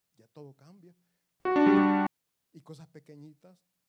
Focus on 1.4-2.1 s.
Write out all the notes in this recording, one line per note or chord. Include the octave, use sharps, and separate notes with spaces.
F#4
D4
G3
G3